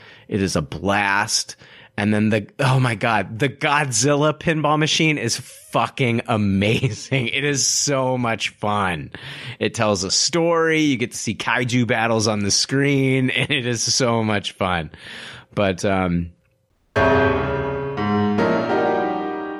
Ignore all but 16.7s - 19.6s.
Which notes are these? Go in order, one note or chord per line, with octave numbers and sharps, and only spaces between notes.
D#1 C2 F2 G#4 C#5 G6
C#3
G#2
A#2 F3 C#4 D#4 E4 A#4
G3 D#4 F#4 G4